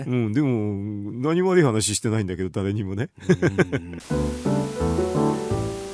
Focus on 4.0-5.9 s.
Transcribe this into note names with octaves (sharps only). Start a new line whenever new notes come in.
D2 B3 B4
C#3 G3 A3 D4 A4
B4
E2 A3 A4
F#3 F#4
D3 G3 A3 E4 G4
A3 A4
A1 G3 G4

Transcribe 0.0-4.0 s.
うん、でも、何も悪い話してないんだけど、誰にもね。